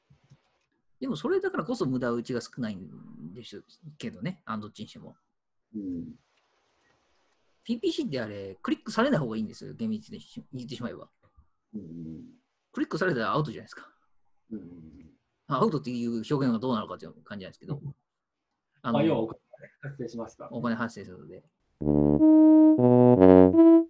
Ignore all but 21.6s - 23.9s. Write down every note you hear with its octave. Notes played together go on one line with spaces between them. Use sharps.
D2
D#4
B2
F#2
E4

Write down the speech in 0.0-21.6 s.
でもそれだからこそ無駄打ちが少ないんですけどね、あのどっちにしても。うん。PPC ってあれ、クリックされない方がいいんですよ、厳密に 言ってしまえば。うん。クリックされたらアウトじゃないですか。うん。アウトっていう表現がどうなのかという感じなんですけど。ああ、要はお金発生しますから、お金発生するので。